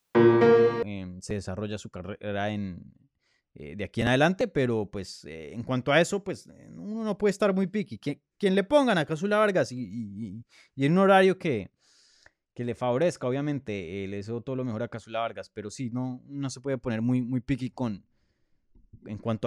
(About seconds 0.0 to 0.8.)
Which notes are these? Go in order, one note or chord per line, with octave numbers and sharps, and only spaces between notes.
A#2
A#3